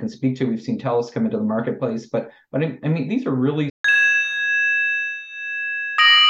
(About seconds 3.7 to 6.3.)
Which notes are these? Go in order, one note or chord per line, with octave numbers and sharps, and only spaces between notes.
G#6 E7
D#6 A#6 D7 F#7